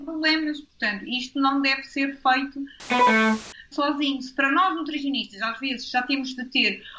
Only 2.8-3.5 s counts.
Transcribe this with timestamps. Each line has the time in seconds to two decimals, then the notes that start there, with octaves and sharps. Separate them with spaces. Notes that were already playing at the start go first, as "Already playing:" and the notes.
2.91 B3
2.99 B4
3.07 A3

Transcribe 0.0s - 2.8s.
problemas. Portanto, isto não deve ser feito